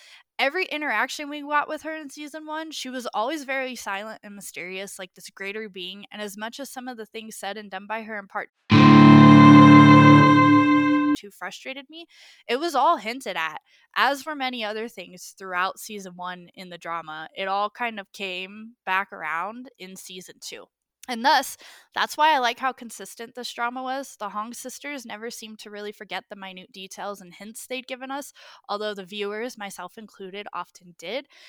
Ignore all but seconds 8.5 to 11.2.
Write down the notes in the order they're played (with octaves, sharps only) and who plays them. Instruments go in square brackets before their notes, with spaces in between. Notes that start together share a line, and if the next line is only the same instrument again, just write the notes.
[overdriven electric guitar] A2 D3 [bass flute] D4 [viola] C5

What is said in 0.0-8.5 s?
every interaction we got with her in season one, she was always very silent and mysterious, like this greater being. And as much as some of the things said and done by her in part